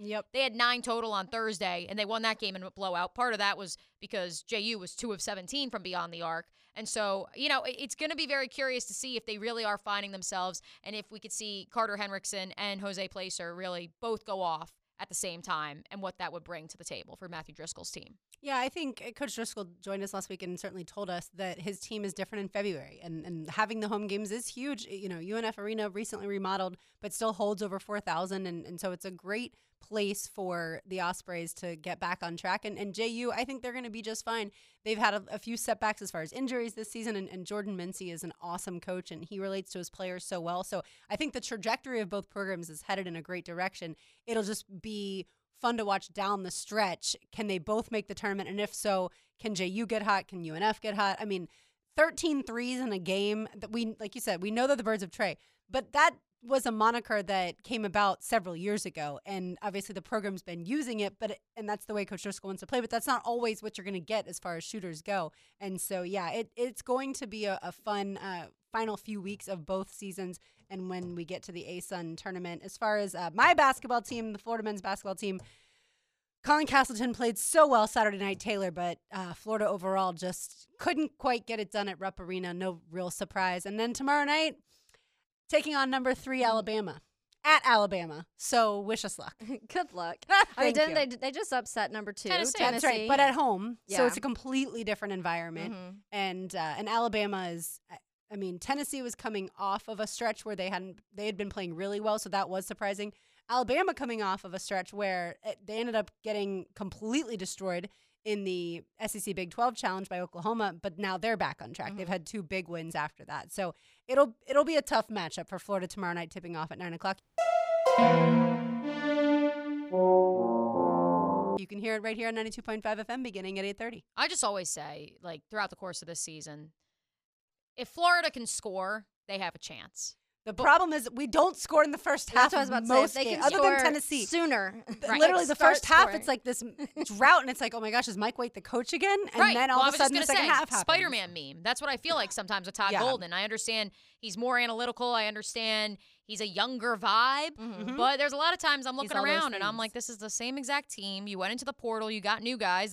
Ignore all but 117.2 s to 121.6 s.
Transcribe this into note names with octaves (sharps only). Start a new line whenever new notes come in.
E5 F5
B4 C5 F5 F#5 B5 C6
E3 A#3
D4
F#3
A#2
F2
G2